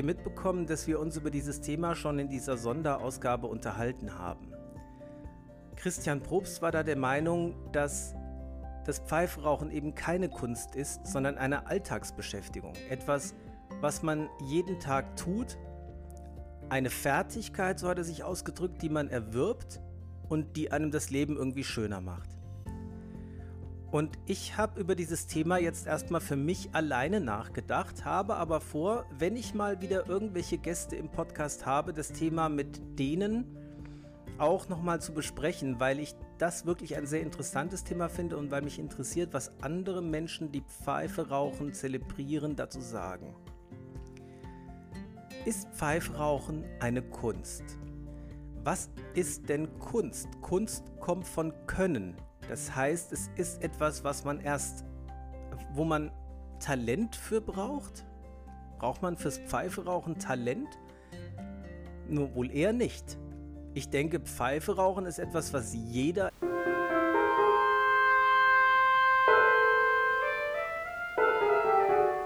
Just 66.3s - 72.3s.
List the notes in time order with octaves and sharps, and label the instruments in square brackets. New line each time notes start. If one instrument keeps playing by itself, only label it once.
[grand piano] F4 [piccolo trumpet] C5
[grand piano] F4
E4
G#4 A#4
G#4 A#4
A4 B4
[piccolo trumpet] D5
E5
F5
[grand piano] A4 B4 [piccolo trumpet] F5
[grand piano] G#4 A#4
[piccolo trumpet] E5
[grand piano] G4 A4
[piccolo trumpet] D5
[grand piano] F#4 G#4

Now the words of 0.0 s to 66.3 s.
ihr mitbekommen, dass wir uns über dieses Thema schon in dieser Sonderausgabe unterhalten haben. Christian Probst war da der Meinung, dass das Pfeifrauchen eben keine Kunst ist, sondern eine Alltagsbeschäftigung. Etwas, was man jeden Tag tut. Eine Fertigkeit, so hat er sich ausgedrückt, die man erwirbt und die einem das Leben irgendwie schöner macht. Und ich habe über dieses Thema jetzt erstmal für mich alleine nachgedacht, habe aber vor, wenn ich mal wieder irgendwelche Gäste im Podcast habe, das Thema mit denen auch nochmal zu besprechen, weil ich das wirklich ein sehr interessantes Thema finde und weil mich interessiert, was andere Menschen, die Pfeife rauchen, zelebrieren, dazu sagen. Ist Pfeifrauchen eine Kunst? Was ist denn Kunst? Kunst kommt von Können. Das heißt, es ist etwas, was man erst, wo man Talent für braucht. Braucht man fürs Pfeiferauchen Talent? Nur wohl eher nicht. Ich denke, Pfeife rauchen ist etwas, was jeder